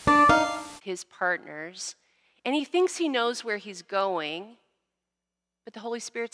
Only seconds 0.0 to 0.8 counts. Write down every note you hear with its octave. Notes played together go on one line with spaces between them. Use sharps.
D4 D5
D#4 F5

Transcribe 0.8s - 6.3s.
his partners, and he thinks he knows where he's going. But the Holy Spirit